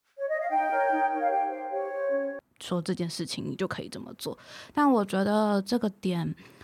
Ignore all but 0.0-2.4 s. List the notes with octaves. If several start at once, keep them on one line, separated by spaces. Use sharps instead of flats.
C#5
D#5
F5
D#4 G5
A#4 C#5
D#4
A#4 C#5
F5
G4 G5
C5 F5
G4 C#5
C5
C#4